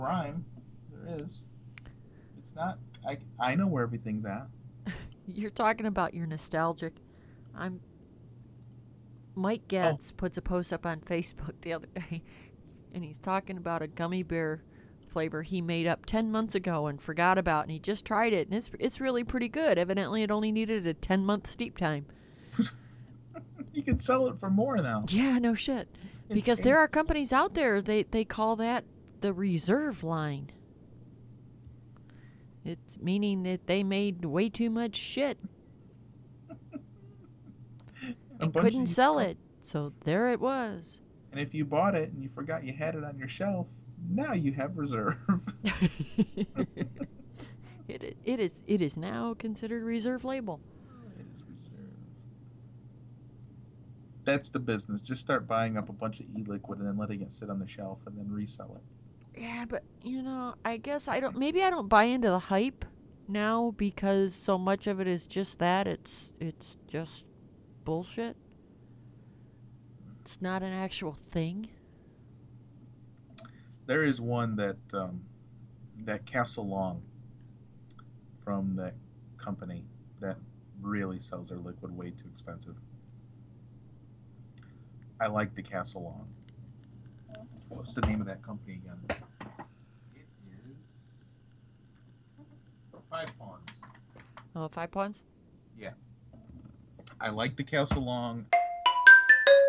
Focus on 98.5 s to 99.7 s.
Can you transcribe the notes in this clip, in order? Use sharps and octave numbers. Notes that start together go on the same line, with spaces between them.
F5
B5
G6
A6
C#5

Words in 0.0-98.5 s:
rhyme. There is. It's not. I I know where everything's at. You're talking about your nostalgic. I'm. Mike oh. Getz puts a post up on Facebook the other day, and he's talking about a gummy bear flavor he made up ten months ago and forgot about, and he just tried it, and it's it's really pretty good. Evidently, it only needed a ten month steep time. You can sell it for more now. Yeah, no shit. Because there are companies out there they they call that the reserve line. It's meaning that they made way too much shit and couldn't sell it. So there it was. And if you bought it and you forgot you had it on your shelf, now you have reserve. It it is it is now considered reserve label. it is reserve. That's the business. Just start buying up a bunch of e-liquid and then letting it sit on the shelf and then resell it. Yeah, but you know, I guess I don't. Maybe I don't buy into the hype now because so much of it is just that. It's it's just bullshit. It's not an actual thing. There is one that um, that Castle Long from that company that really sells their liquid way too expensive. I like the Castle Long. What's the name of that company again? It is Five Pawns. Oh, five pawns. Yeah. I like the Castle Long.